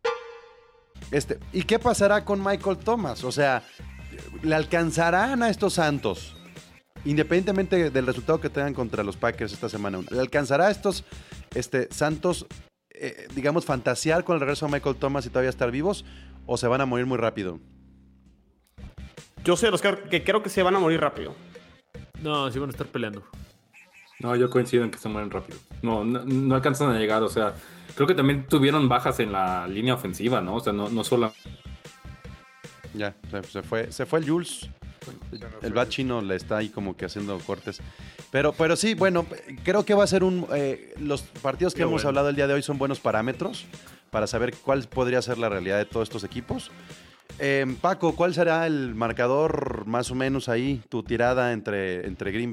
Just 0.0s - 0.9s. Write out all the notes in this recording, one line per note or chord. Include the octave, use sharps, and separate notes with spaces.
A#4 B4 G#5 A5 C6 D6